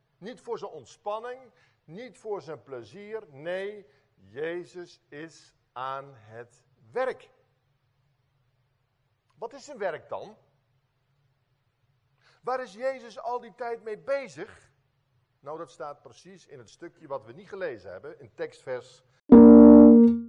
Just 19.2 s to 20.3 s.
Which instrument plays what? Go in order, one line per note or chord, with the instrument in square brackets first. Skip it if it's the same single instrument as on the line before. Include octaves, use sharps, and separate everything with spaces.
[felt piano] A#3 [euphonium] D4